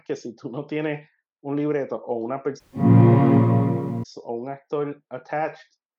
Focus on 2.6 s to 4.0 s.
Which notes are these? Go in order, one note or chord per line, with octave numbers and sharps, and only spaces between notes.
A#2 C#3 F3 G3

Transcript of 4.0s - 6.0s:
o un actor attached,